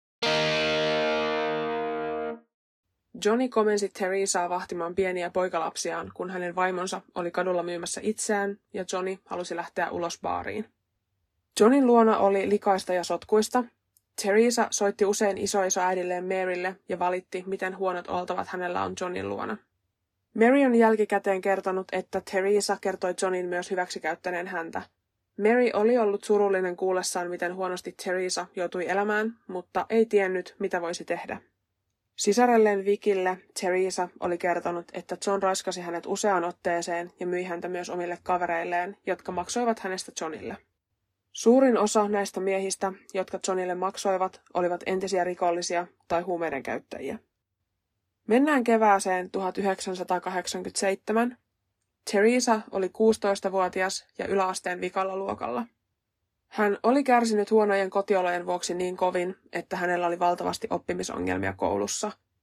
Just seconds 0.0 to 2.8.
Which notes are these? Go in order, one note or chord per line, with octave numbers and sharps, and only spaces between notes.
A#3 D#4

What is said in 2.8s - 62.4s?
Johnny komensi Teresaa vahtimaan pieniä poikalapsiaan, kun hänen vaimonsa oli kadulla myymässä itseään ja Johnny halusi lähteä ulos baariin. Johnin luona oli likaista ja sotkuista. Teresa soitti usein isoisoäidilleen Marylle ja valitti, miten huonot oltavat hänellä on Johnin luona. Mary on jälkikäteen kertonut, että Teresa kertoi Johnin myös hyväksikäyttäneen häntä. Mary oli ollut surullinen kuullessaan, miten huonosti Teresa joutui elämään, mutta ei tiennyt, mitä voisi tehdä. Sisarelleen Vikille Teresa oli kertonut, että John raiskasi hänet useaan otteeseen ja myi häntä myös omille kavereilleen, jotka maksoivat hänestä Johnille. Suurin osa näistä miehistä, jotka Johnille maksoivat, olivat entisiä rikollisia tai huumeiden käyttäjiä. Mennään kevääseen 1987. Teresa oli 16-vuotias ja yläasteen vikalla luokalla. Hän oli kärsinyt huonojen kotiolojen vuoksi niin kovin, että hänellä oli valtavasti oppimisongelmia koulussa.